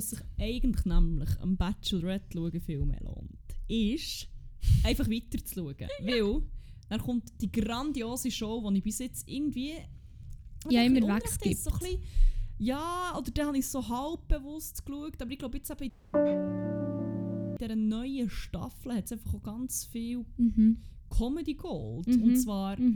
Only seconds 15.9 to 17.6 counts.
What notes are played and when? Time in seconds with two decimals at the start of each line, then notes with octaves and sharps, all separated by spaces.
16.13 F#3 D4
16.31 F#3
16.48 A2
16.64 A2
16.81 C#4
16.98 A2
17.15 F#3
17.32 A2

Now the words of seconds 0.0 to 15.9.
was sich eigentlich nämlich am Bachelorette schauen viel mehr lohnt, ist einfach weiter zu schauen. Weil dann kommt die grandiose Show, die ich bis jetzt irgendwie Ja, immer wegskippt. So ja, oder dann habe ich so halb bewusst geschaut, aber ich glaube jetzt eben in